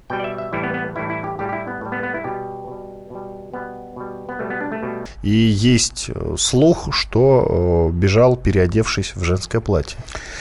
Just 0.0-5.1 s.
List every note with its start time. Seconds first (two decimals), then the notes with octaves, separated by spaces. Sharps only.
0.10 B2 G3 G5
0.20 D5
0.24 E5
0.38 E5
0.53 A2 E3 G3 E4
0.63 B3
0.74 B3
0.96 A2 E3 G3 E4
1.10 E4
1.24 G4
1.39 A2 G3 G4
1.49 G4
1.53 E4
1.67 B3
1.81 A2 G3
1.92 B3
2.03 B3
2.14 E4
2.24 B2 G3 G4
2.67 B2 G3
3.10 B2 G3
3.53 B2 G3 B3
3.96 B2 G3
4.29 B3
4.39 B2 G3 A3
4.50 B3
4.61 D4
4.72 A3
4.83 B2 G3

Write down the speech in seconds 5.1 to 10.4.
И есть э, слух, что э, бежал, переодевшись в женское платье.